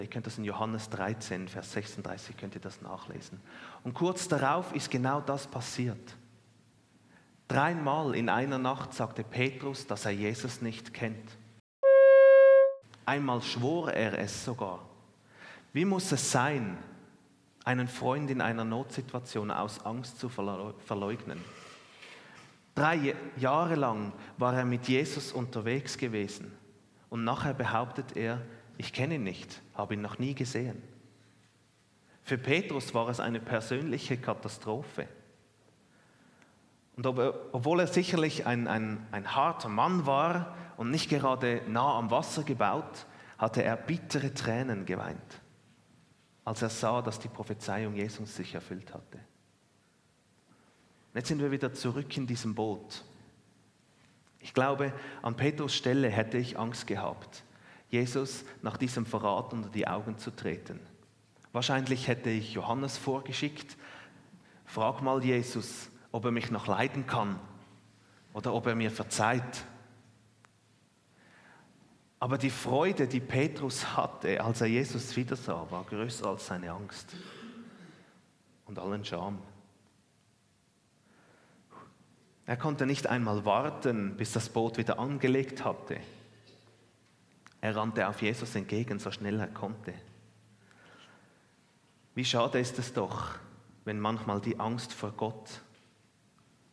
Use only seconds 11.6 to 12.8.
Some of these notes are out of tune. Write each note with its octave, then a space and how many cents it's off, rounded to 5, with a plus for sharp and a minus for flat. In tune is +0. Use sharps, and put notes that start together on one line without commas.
C#5 -45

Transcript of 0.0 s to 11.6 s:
Ihr könnt das in Johannes 13, Vers 36, könnt ihr das nachlesen. Und kurz darauf ist genau das passiert. Dreimal in einer Nacht sagte Petrus, dass er Jesus nicht kennt.